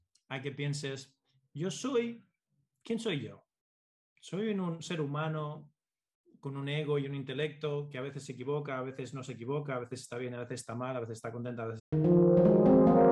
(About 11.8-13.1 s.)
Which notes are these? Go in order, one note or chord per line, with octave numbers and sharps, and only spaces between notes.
D#3
F3
F#3
G#3
G#3 C4
F#3 A#3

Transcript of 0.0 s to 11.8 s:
a que pienses, yo soy, ¿quién soy yo? Soy un ser humano con un ego y un intelecto que a veces se equivoca, a veces no se equivoca, a veces está bien, a veces está mal, a veces está contenta, a veces